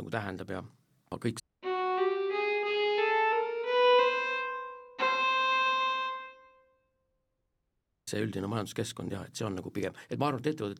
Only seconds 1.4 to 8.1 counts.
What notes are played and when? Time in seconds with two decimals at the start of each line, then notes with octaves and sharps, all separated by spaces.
1.63 F#4
1.97 G4
2.31 G#4
2.64 G#4
2.97 A4
3.31 A#4
3.65 B4
3.99 C5
4.99 C5